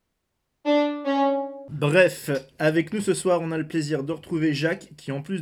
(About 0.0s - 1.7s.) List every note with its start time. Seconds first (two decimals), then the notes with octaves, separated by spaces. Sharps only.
0.65 D4
1.06 C#4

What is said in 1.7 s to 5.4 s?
Bref, avec nous ce soir, on a le plaisir de retrouver Jacques, qui en plus